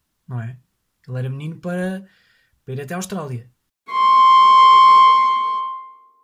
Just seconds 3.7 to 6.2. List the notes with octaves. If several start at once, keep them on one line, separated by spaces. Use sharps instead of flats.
C6 C#6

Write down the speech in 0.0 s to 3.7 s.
não é? Ele era menino para, para ir até à Austrália.